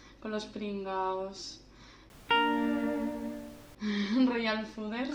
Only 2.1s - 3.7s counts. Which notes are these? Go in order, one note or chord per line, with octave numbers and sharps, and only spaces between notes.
A#3 D4 A#4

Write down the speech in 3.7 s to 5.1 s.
Royal Fooders.